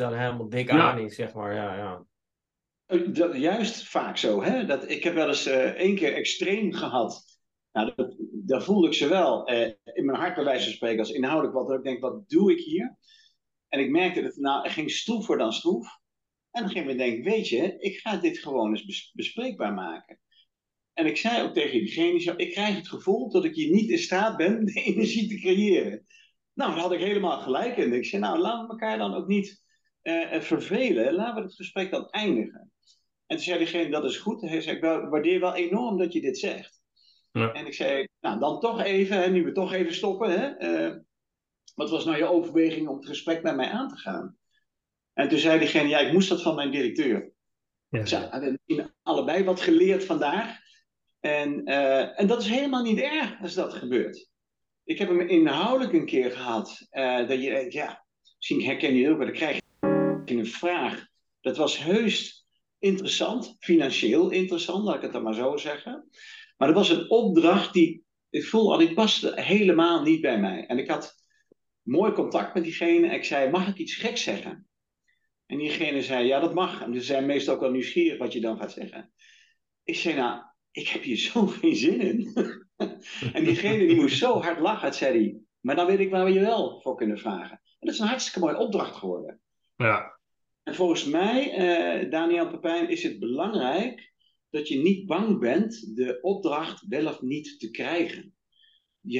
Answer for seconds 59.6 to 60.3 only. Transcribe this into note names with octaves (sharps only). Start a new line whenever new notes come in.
D#3 G3 C#4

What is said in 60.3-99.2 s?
je een vraag. Dat was heus interessant, financieel interessant, laat ik het dan maar zo zeggen. Maar dat was een opdracht die, ik voel al, die paste helemaal niet bij mij. En ik had mooi contact met diegene. En ik zei, mag ik iets geks zeggen? En diegene zei, ja, dat mag. En ze zijn meestal ook wel nieuwsgierig wat je dan gaat zeggen. Ik zei, nou, ik heb hier zo geen zin in. en diegene die moest zo hard lachen, zei hij, maar dan weet ik waar we je wel voor kunnen vragen. En dat is een hartstikke mooie opdracht geworden. Ja. En volgens mij, uh, Daniel Pepijn, is het belangrijk dat je niet bang bent de opdracht wel of niet te krijgen. Je